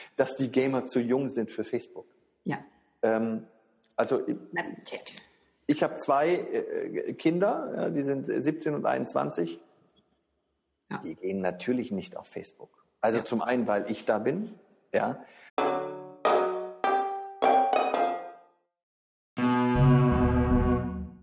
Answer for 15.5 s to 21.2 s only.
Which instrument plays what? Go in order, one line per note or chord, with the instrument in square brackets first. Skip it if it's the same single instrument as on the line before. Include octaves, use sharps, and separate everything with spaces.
[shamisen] D3 F#3
F#3 A#3 D#5
G4
C#5 F5 G5
D#5 F#5
F3
[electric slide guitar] B2
[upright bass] F#2 C#3
D1 F3
D#2 F#3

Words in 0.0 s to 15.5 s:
dass die Gamer zu jung sind für Facebook. Ja. Ähm, also ich habe zwei äh, Kinder, ja, die sind 17 und 21. Ja. Die gehen natürlich nicht auf Facebook. Also ja. zum einen, weil ich da bin, ja,